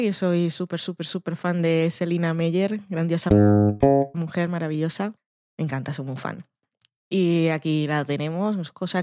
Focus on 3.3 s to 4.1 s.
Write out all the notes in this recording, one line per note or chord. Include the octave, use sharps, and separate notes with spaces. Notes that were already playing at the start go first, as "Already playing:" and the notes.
G#2
C#3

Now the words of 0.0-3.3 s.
Yo soy súper, súper, súper fan de Selina Meyer, grandiosa